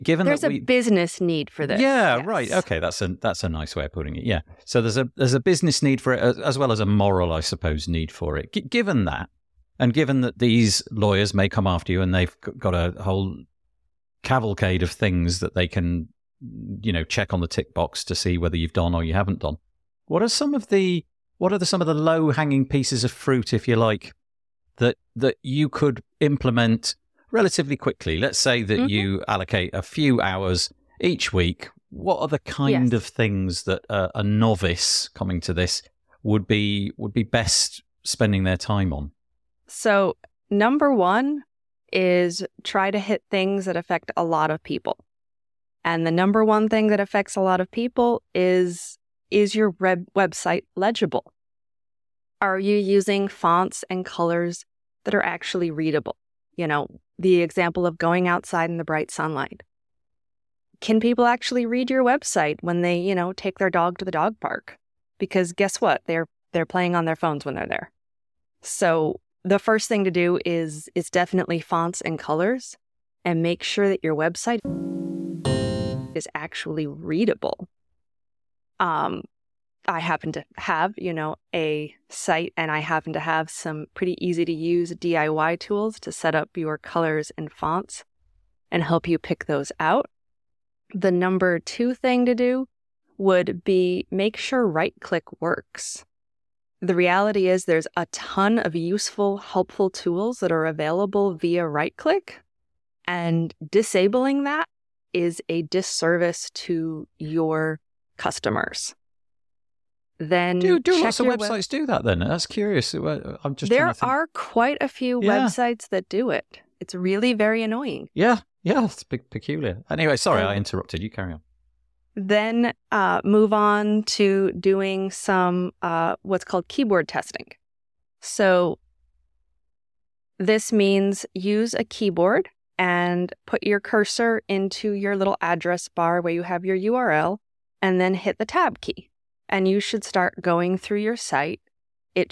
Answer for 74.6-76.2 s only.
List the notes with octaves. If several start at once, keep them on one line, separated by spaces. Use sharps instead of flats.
E3 F#3 C#4
A#1 F#2 A2 C3